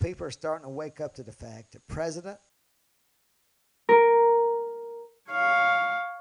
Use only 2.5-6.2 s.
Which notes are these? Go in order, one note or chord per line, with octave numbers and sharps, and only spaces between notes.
A#4
C#5 F5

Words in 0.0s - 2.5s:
people are starting to wake up to the fact that President